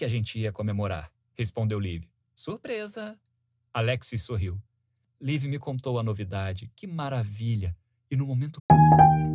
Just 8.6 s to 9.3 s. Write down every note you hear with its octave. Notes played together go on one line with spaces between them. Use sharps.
D#2 D#3 G#5
G#5
G5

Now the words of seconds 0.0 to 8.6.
a gente ia comemorar, respondeu Liv. Surpresa! Alexis sorriu. Liv me contou a novidade. Que maravilha! E no momento